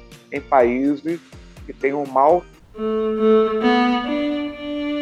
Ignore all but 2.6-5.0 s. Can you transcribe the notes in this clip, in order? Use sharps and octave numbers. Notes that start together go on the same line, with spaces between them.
A3
A3
B3
D4
D4